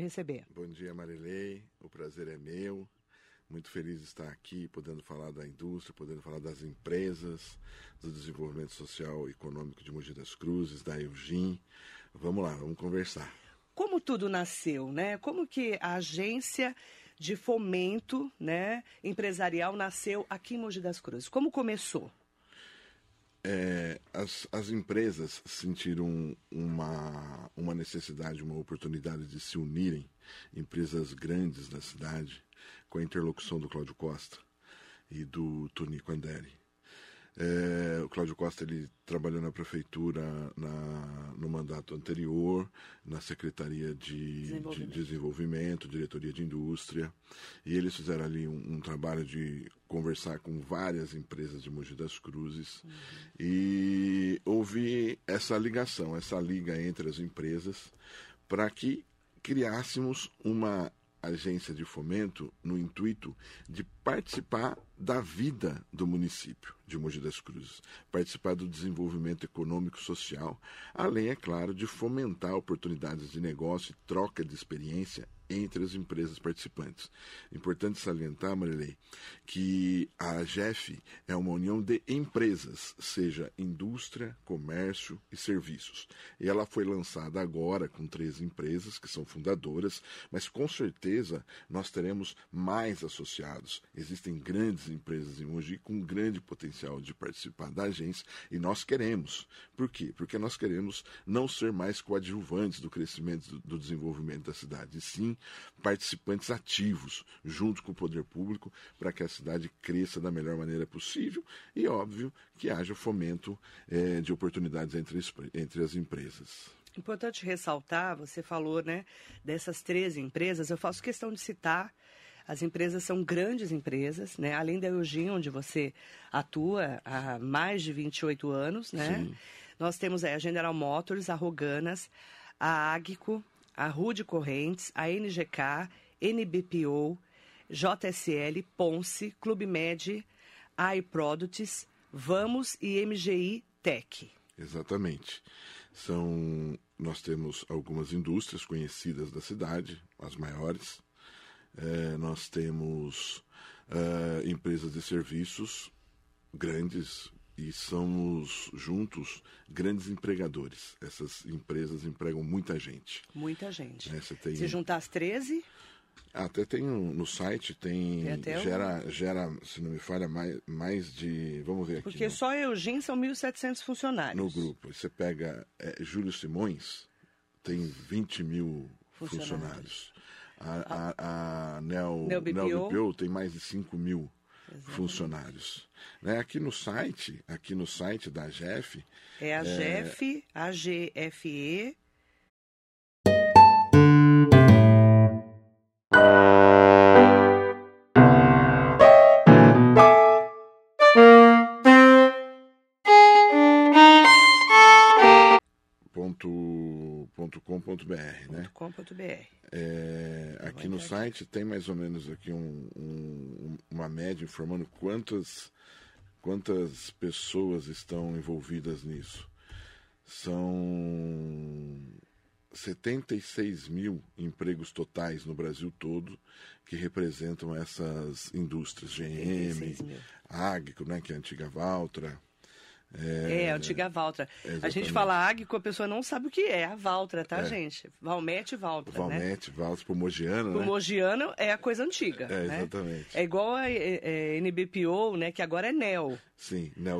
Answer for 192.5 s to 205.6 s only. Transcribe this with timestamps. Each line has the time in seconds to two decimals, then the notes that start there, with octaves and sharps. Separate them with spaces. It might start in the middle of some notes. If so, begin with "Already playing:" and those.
193.26 D#5
193.56 A5
193.93 D3
194.52 C3
194.68 A2
196.13 G2 D#5 B5 F#6
197.15 B3 G4
198.16 G1 C2
198.99 C#5 D#5 E5 G5
199.46 A#2 D3 E3 F#3
199.75 B2
199.96 A4 E5 G#5 D6
201.00 D5
201.16 A#3
201.86 C4
203.07 G#4
203.51 D4
203.94 D#4
204.26 C6
204.69 A4 C#6
205.19 A#3 G4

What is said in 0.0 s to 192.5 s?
receber. Bom dia, Marilei. O prazer é meu. Muito feliz de estar aqui, podendo falar da indústria, podendo falar das empresas, do desenvolvimento social e econômico de Mogi das Cruzes, da Eugin. Vamos lá, vamos conversar. Como tudo nasceu, né? Como que a agência de fomento, né, empresarial nasceu aqui em Mogi das Cruzes? Como começou? É, as, as empresas sentiram uma, uma necessidade, uma oportunidade de se unirem, empresas grandes da cidade, com a interlocução do Cláudio Costa e do Tonico Anderi. É, o Cláudio Costa ele trabalhou na prefeitura na, no mandato anterior, na Secretaria de Desenvolvimento. de Desenvolvimento, Diretoria de Indústria, e eles fizeram ali um, um, trabalho de conversar com várias empresas de Mogi das Cruzes uhum. e houve essa ligação, essa liga entre as empresas para que criássemos uma agência de fomento no intuito de participar da vida do município de Mogi das Cruzes, participar do desenvolvimento econômico social, além, é claro, de fomentar oportunidades de negócio e troca de experiência entre as empresas participantes. Importante salientar, Marilei, que a AGEF é uma união de empresas, seja indústria, comércio e serviços. E ela foi lançada agora com três empresas que são fundadoras, mas com certeza nós teremos mais associados. Existem grandes empresas em Mogi com grande potencial de participar da agência e nós queremos. Por quê? Porque nós queremos não ser mais coadjuvantes do crescimento do desenvolvimento da cidade, e sim participantes ativos, junto com o poder público, para que a cidade cresça da melhor maneira possível e, óbvio, que haja fomento é, de oportunidades entre, entre as empresas. Importante ressaltar, você falou né, dessas três empresas, eu faço questão de citar. As empresas são grandes empresas, né? Além da Eugene, onde você atua há mais de 28 anos, né? Sim. Nós temos aí a General Motors, a Roganas, a Agco, a Rude Correntes, a NGK, NBPO, JSL, Ponce, Clube Med, iProducts, Vamos e MGI Tech. Exatamente. São, nós temos algumas indústrias conhecidas da cidade, as maiores. É, nós temos é, empresas de serviços grandes, e somos juntos grandes empregadores. Essas empresas empregam muita gente. Muita gente. É, tem... Se juntar as 13? Até tem um, no site, tem. tem gera, um... gera, se não me falha, mais, mais de. Vamos ver aqui. Porque no, só Eugênio são 1.700 funcionários. No grupo. Você pega é, Júlio Simões, tem 20 mil funcionários. funcionários. A, a, a Neo, Neo BPO. Neo BPO tem mais de 5 mil Exatamente. funcionários. Né? Aqui no site, aqui no site da GEF. É a GEF, é... AGFE.